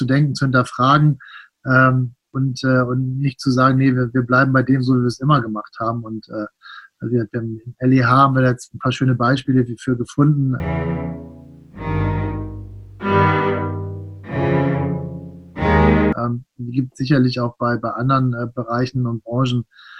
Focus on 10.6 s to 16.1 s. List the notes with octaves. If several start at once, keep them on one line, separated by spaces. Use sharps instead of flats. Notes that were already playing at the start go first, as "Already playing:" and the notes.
Already playing: E2 C#3 E3
G#1 G2 D#3
G2 D#3 G3 B3
F2 C#3 E3
D#2 D#3 G#3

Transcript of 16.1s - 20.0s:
Ähm, die gibt es sicherlich auch bei, bei anderen äh, Bereichen und Branchen.